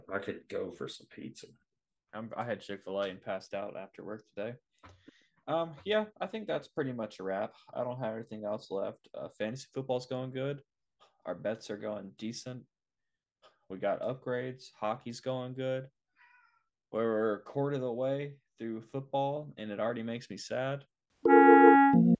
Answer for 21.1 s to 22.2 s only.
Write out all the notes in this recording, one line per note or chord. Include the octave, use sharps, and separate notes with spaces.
C#4 F4 A4 A#4
F3 A#3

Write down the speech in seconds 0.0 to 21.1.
I could go for some pizza. I'm, I had Chick Fil A and passed out after work today. Um, yeah, I think that's pretty much a wrap. I don't have anything else left. Uh, fantasy football's going good. Our bets are going decent. We got upgrades. Hockey's going good. We're a quarter of the way through football, and it already makes me sad.